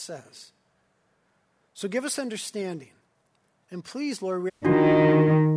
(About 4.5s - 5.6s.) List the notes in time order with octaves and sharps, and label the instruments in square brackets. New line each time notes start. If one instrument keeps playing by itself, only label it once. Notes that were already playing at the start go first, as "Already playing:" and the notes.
[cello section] D#3 [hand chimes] D4 F4 F#4